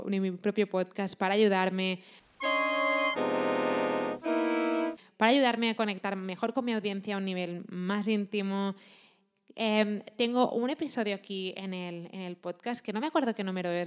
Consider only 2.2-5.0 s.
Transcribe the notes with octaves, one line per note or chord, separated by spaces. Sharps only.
C#4 D4 C#5 D#5 C6
C3 F3 G#3 B3 D4 D#4
A#3 B3 D#4 E4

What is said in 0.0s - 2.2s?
mi, propio podcast para ayudarme,